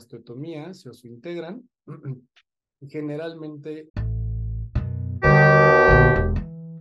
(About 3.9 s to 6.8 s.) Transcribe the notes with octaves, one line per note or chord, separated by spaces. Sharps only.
A1
F#2 B2
D#2 B2 D3 G3 G4
A#1 D3
E1
E3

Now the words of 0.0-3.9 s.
osteotomía, se os integran generalmente